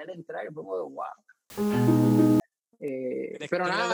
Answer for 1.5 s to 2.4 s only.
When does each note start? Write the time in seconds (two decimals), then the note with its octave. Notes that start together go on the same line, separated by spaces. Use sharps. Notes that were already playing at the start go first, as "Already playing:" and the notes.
1.57 G#3
1.73 B2
1.87 D#4
2.03 G#3
2.18 D#4